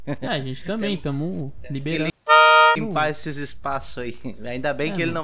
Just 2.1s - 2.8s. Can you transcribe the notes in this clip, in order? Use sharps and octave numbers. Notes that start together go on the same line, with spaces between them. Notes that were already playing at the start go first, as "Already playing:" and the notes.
A#4 D#5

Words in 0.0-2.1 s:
É, a gente também, estamos Que liberando.